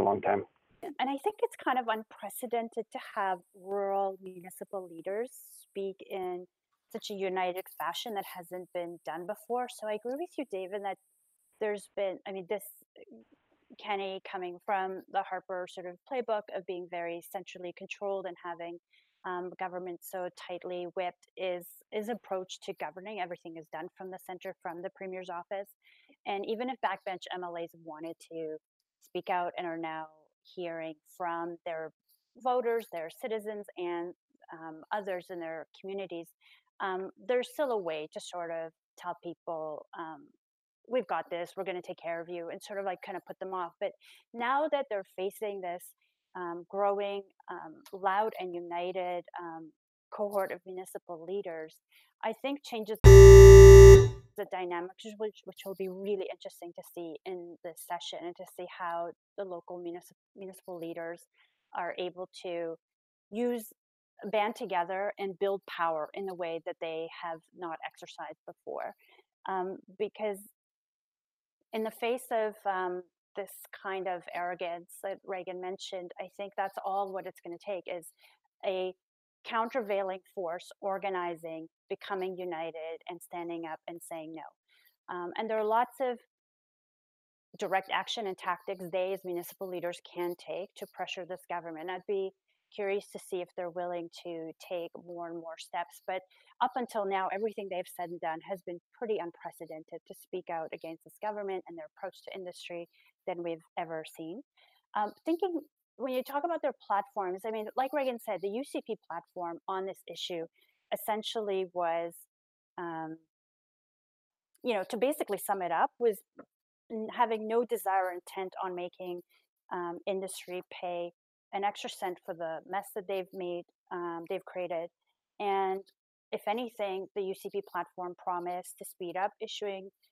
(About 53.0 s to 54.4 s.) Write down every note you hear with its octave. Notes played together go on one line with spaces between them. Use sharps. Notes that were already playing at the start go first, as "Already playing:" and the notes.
A#1 A#2 G4